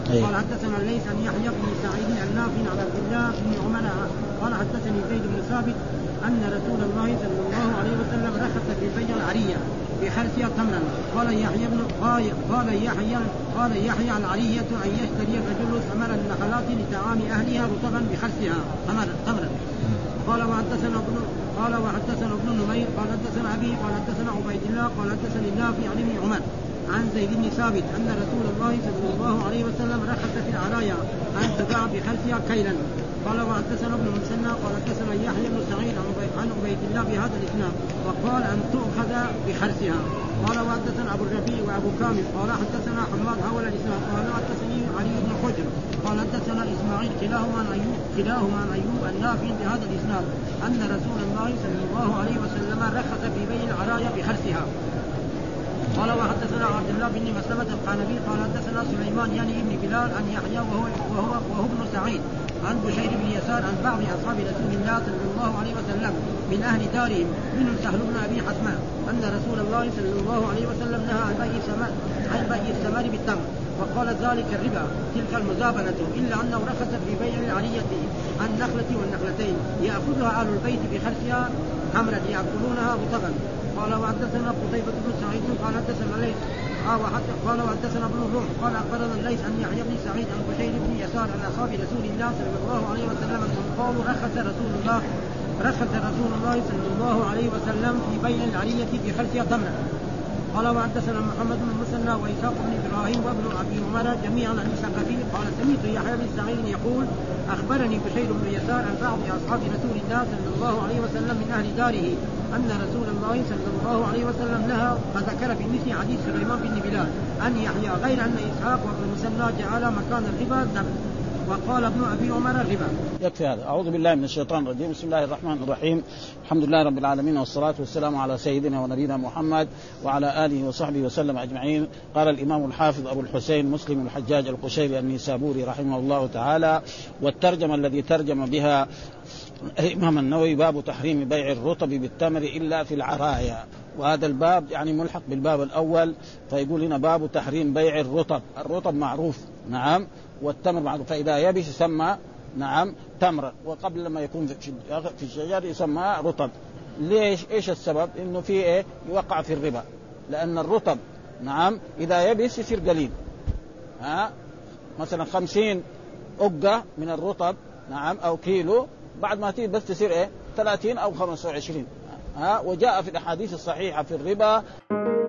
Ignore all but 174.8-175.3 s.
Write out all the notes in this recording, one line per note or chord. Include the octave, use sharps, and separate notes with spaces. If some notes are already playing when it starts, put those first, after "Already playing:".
G#3
A#3